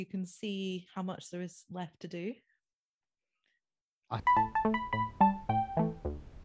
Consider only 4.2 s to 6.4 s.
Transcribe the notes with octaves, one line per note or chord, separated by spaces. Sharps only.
B5
A2 A5
A5
A3
B5
A2 B5
G3 A5
A2 G5
E3 A3
D2